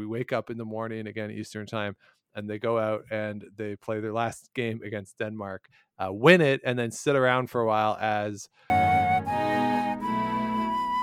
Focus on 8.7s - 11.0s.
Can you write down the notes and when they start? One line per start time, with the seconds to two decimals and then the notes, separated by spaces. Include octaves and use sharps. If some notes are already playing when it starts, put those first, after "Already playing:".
Already playing: G#1 F#2 D#3 A3 C#4 F#5
9.26 B2 G#3 D#4 G#5
10.01 B1 B2 A3 E4 B5